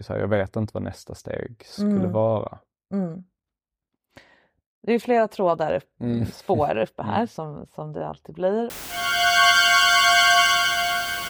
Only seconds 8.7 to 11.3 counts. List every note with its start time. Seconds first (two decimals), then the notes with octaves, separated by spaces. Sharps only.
8.88 F5 C#6 F#6 G6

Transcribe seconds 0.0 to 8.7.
Så här, jag vet inte vad nästa steg skulle Mm. vara. Mm. Det är flera trådar, Mm. spår uppe här Mm. som, som det alltid blir.